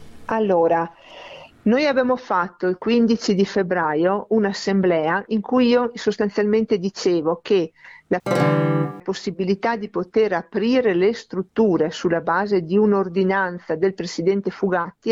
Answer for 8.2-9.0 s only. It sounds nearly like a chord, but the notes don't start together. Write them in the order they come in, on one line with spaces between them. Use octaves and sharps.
G3 F3 E3 D3